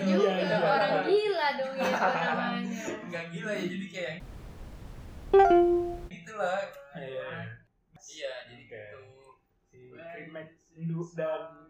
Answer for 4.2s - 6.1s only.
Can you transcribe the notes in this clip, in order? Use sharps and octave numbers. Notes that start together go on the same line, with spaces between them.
G4
G5
F5
F4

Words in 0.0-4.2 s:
juga, iya. orang gila dong itu namanya. Enggak gila ya, jadi kayak